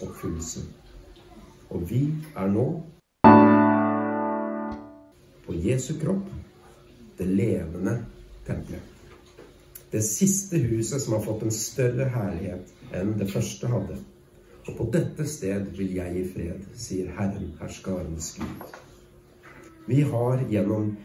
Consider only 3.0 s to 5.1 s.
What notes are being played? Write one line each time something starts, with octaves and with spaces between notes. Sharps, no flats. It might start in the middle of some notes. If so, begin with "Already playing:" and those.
A2 D4 F#4 A5 B5